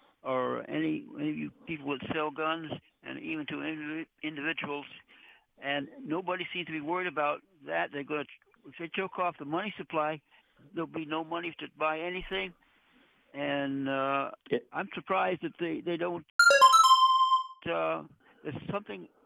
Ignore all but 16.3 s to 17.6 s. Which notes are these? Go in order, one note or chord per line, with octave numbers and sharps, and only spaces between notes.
F6
C#5
C6
E6
C6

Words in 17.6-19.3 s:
Uh, there's something